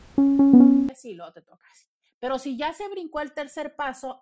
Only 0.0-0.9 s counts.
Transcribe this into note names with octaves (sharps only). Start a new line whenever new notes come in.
C#4
C#4
B3
C#4